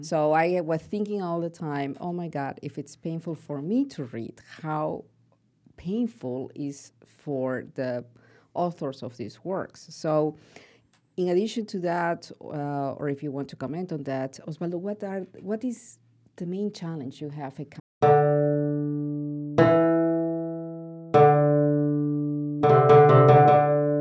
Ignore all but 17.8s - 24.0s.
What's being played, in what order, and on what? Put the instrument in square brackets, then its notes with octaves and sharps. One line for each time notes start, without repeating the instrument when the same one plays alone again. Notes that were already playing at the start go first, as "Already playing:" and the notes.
[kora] D3
E3
D3
D3
C3
D3
C3
D3
D3